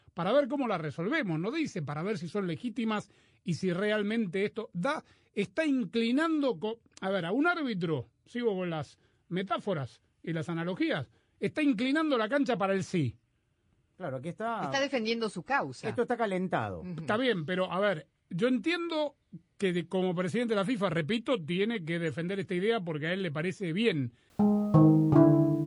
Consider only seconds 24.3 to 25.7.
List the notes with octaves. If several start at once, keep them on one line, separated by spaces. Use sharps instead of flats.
G#3
D#3
D3 E4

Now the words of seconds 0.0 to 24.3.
para ver cómo las resolvemos, no dice para ver si son legítimas y si realmente esto da, está inclinando, a ver, a un árbitro, sigo con las metáforas y las analogías, está inclinando la cancha para el sí. Claro, aquí está. Está defendiendo su causa. Esto está calentado. Está bien, pero a ver, yo entiendo que de- como presidente de la FIFA, repito, tiene que defender esta idea porque a él le parece bien.